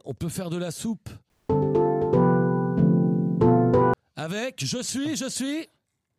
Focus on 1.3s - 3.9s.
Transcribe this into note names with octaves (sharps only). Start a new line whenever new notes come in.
D3 G3 C4 A4
G4
F4 A4
A4
C3 F3 B3 G4 B4
D3 F3 A3 C4
B2 B3 F4 A4
G4 B4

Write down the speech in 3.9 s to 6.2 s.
avec. Je suis, je suis.